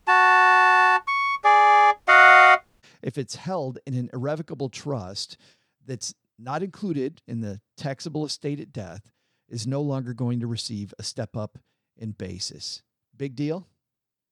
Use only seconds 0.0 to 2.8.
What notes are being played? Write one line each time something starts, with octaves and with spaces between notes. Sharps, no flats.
F#4 A5
C#6
G#4 D5
F#4 D#5 F5 F#5